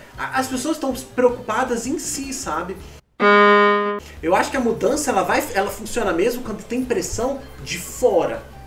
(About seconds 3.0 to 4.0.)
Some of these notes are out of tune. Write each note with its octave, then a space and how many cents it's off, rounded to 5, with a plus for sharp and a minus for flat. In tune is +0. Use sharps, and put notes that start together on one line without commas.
G#3 -20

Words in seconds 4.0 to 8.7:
Eu acho que a mudança ela vai, ela funciona mesmo quando tem pressão de fora.